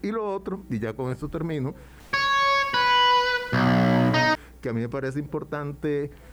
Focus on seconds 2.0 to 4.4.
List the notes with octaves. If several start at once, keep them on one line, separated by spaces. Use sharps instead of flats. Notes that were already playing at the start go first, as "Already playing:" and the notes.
C#5
B4
B1
D#4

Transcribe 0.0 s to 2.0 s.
Y lo otro, y ya con esto termino,